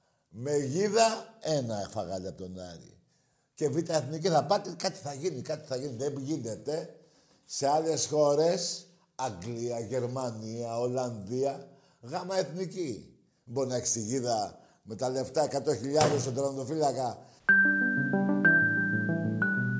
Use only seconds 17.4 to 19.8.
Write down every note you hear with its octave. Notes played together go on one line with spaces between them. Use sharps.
G3 G6
D4
B3
C#3
G3
D4
E3 G6
A2
G3
A2
E3
A2
G3 F#6
B2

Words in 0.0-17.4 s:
Με γίδα, ένα φαγάτε από τον Άρη. Και β' εθνική θα πάτε, κάτι θα γίνει, κάτι θα γίνει. Δεν γίνεται. Σε άλλες χώρες, Αγγλία, Γερμανία, Ολλανδία, γάμα εθνική. Μπορεί να έχεις τη γίδα με τα λεφτά 100.000 στον τερματοφύλακα